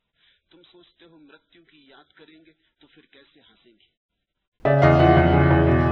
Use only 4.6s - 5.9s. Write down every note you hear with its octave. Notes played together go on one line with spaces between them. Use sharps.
C#3 D5 E5
E2 D#5 F5
F3 E5 F#5
E2
C#3
E2
B2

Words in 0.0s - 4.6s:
تم سوچتے ہو مرتیو کی یاد کریں گے تو پھر کیسے ہنسیں گے؟